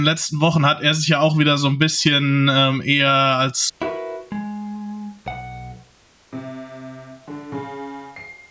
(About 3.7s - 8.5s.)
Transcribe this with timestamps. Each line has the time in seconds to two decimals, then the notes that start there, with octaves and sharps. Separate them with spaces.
3.82 E4 F#4 A#4 B4
4.32 G#3
5.26 B1 F#5
6.33 C3
7.28 D3
7.52 C#3
8.16 C7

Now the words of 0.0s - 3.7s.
letzten Wochen hat er sich ja auch wieder so ein bisschen ähm, eher als